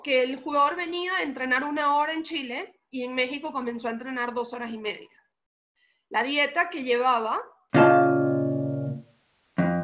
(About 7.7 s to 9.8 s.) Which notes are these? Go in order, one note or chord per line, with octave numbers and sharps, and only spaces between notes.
A#2 C#3 F4 D#5 A5
F2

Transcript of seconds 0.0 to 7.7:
Que el jugador venía a entrenar una hora en Chile y en México comenzó a entrenar dos horas y media. La dieta que llevaba